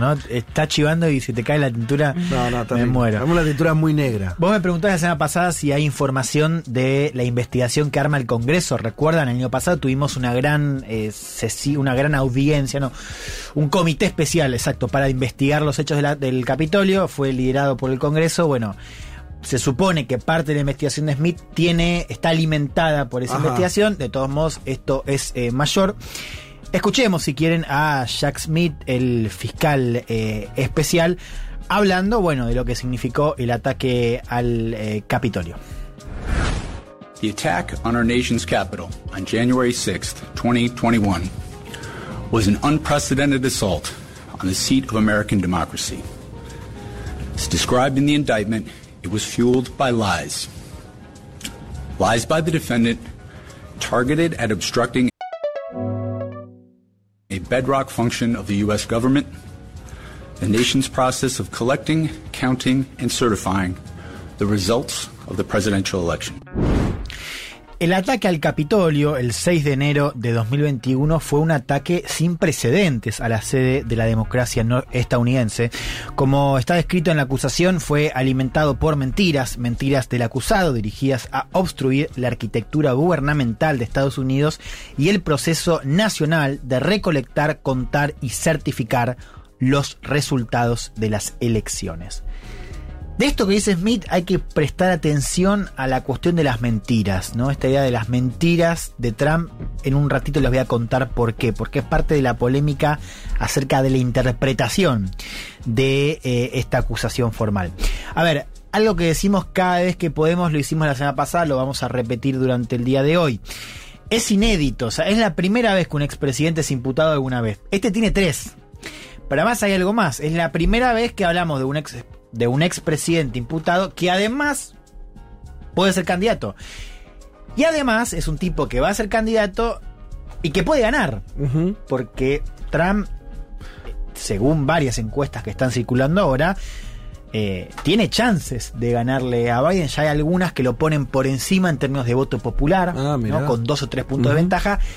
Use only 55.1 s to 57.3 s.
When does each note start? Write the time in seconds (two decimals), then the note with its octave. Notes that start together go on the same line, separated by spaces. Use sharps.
55.21 F#5
55.33 E5
55.44 D5
55.56 C#5 E5
55.70 G#2 F#3 B3
56.21 C#5
56.32 D5